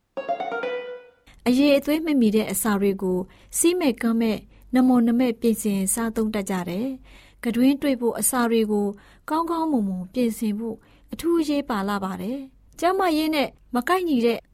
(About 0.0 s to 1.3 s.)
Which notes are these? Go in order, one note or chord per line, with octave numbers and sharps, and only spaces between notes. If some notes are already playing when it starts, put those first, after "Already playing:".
C#5
F5
F#5
A#4
B4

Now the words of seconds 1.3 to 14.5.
အရေးအသွေးမမီတဲ့အစာတွေကိုစီးမဲ့ကမ်းမဲ့နမောနမဲ့ပြင်ဆင်စားသုံးတတ်ကြတယ်။ကတွင်းတွေ့ဖို့အစာတွေကိုကောင်းကောင်းမွန်မွန်ပြင်ဆင်ဖို့အထူးအရေးပါလာပါတယ်။ကျမရေးနဲ့မကိုက်ညီတဲ့